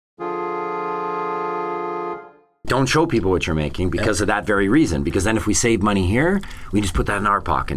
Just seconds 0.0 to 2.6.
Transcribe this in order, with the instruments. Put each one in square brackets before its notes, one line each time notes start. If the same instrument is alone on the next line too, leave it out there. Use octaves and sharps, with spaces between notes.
[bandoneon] D3 F3 F4 G#4